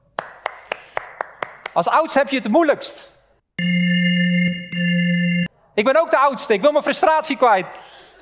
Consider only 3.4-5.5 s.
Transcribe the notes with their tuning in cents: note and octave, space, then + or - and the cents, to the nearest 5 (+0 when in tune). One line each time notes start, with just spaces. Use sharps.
F3 +20
F3 +0